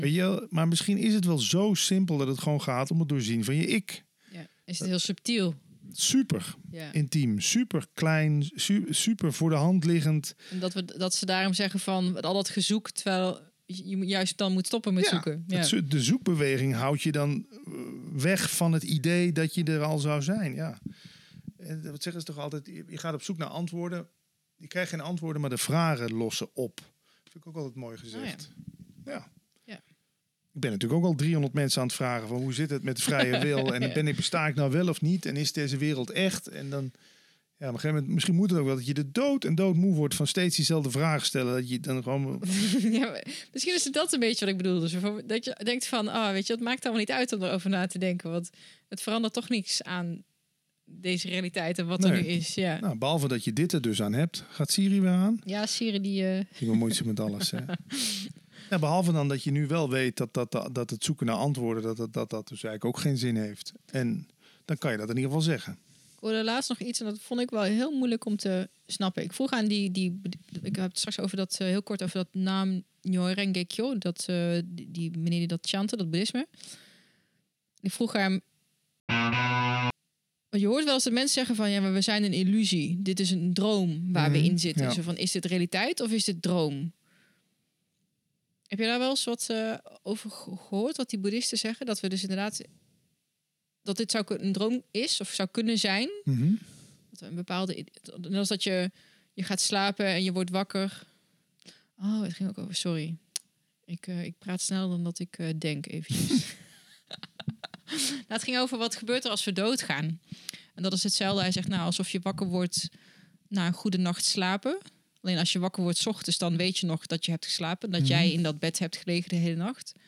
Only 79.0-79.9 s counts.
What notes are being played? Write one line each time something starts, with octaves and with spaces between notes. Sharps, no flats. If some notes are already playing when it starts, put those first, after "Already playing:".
A#2
B2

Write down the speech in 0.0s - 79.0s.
Weet je, maar misschien is het wel zo simpel dat het gewoon gaat om het doorzien van je ik. Ja, is het heel subtiel. Super ja. intiem, super klein, super voor de hand liggend. En dat, we, dat ze daarom zeggen van al dat gezoek, terwijl je juist dan moet stoppen met zoeken. Ja. de zoekbeweging houdt je dan eh, weg van het idee dat je er al zou zijn. Ja. Wat zeggen ze toch altijd? Je gaat op zoek naar antwoorden. Je krijgt geen antwoorden, maar de vragen lossen op. Vind ik ook altijd mooi gezegd. Oh ja. ja. Ja. Ik ben natuurlijk ook al 300 mensen aan het vragen van hoe zit het met de vrije wil en ben ik besta ik nou wel of niet en is deze wereld echt en dan ja, op een gegeven moment, misschien moet het ook wel dat je de dood en doodmoe wordt van steeds diezelfde vragen stellen. Dat je dan gewoon. ja, misschien is het dat een beetje wat ik bedoel. Dus dat je denkt van, ah, oh, weet je, het maakt allemaal niet uit om erover na te denken. Want het verandert toch niks aan deze realiteit en wat er nu is. Ja. Nou, behalve dat je dit er dus aan hebt. Gaat Siri weer aan? Ja, Siri die... Uh... Die bemoeit zich met alles, hè? Ja, behalve dan dat je nu wel weet dat, dat, dat, dat het zoeken naar antwoorden, dat dat, dat dat dus eigenlijk ook geen zin heeft. En dan kan je dat in ieder geval zeggen. Ik hoorde laatst nog iets en dat vond ik wel heel moeilijk om te snappen. Ik vroeg aan die, die ik heb het straks over dat, uh, heel kort over dat naam Nyorengekyo, dat uh, die, die meneer die dat chantte, dat boeddhisme. Ik vroeg hem,